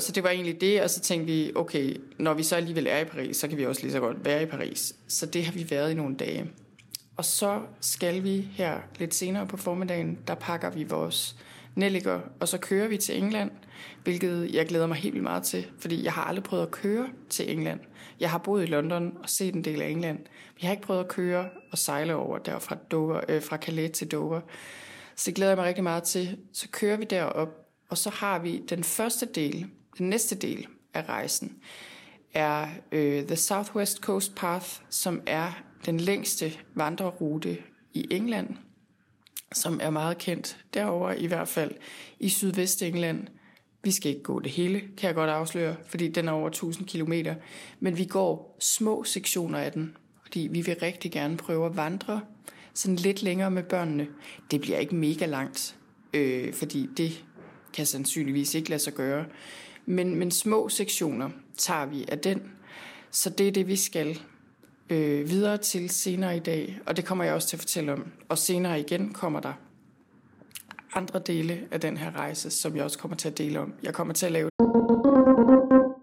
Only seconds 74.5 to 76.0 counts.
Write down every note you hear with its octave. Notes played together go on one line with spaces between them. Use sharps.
A#3
A#3
A#3
C#4
C4
C4
A#3
C4
C4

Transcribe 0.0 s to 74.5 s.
så det var egentlig det, og så tænkte vi, okay, når vi så alligevel er i Paris, så kan vi også lige så godt være i Paris. Så det har vi været i nogle dage. Og så skal vi her lidt senere på formiddagen, der pakker vi vores nelliker, og så kører vi til England, hvilket jeg glæder mig helt vildt meget til, fordi jeg har aldrig prøvet at køre til England. Jeg har boet i London og set en del af England, men jeg har ikke prøvet at køre og sejle over der fra, Dover, øh, fra Calais til Dover. Så det glæder jeg mig rigtig meget til. Så kører vi derop, og så har vi den første del, den næste del af rejsen, er øh, The Southwest Coast Path, som er den længste vandrerute i England, som er meget kendt derover i hvert fald i sydvest England. Vi skal ikke gå det hele, kan jeg godt afsløre, fordi den er over 1000 km. Men vi går små sektioner af den, fordi vi vil rigtig gerne prøve at vandre sådan lidt længere med børnene. Det bliver ikke mega langt, øh, fordi det kan sandsynligvis ikke lade sig gøre. Men, men små sektioner tager vi af den, så det er det, vi skal øh, videre til senere i dag, og det kommer jeg også til at fortælle om. Og senere igen kommer der andre dele af den her rejse, som jeg også kommer til at dele om. Jeg kommer til at lave